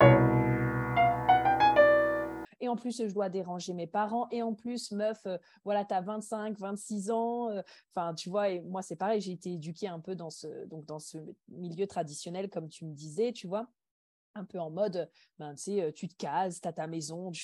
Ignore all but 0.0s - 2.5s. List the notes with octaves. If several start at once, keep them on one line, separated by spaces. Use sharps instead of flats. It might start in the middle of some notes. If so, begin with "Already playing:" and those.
C2 B2 C#5
F5
F#5
G5
G#5
D5